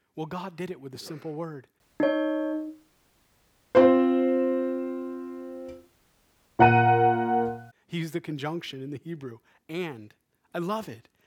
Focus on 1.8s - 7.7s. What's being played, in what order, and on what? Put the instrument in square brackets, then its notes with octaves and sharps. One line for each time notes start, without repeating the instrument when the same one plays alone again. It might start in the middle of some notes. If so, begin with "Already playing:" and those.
[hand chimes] D#4 C#5
[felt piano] C4 F4 C5
[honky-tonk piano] A#2 A#4 F#5 A#5 F#6 D#7